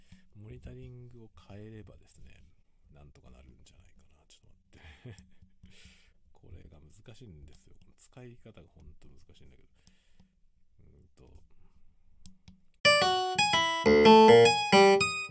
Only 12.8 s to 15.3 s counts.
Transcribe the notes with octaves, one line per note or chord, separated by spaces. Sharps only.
D5
F#4
G#5
E4
D2
A3
A#2
G#5
G3
D#6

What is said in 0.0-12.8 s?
モニタリングを変えればですね、なんとかなるんじゃないかな。ちょっと待ってこれが難しいんですよ。この使い方が本当難しいんだけど。うんと、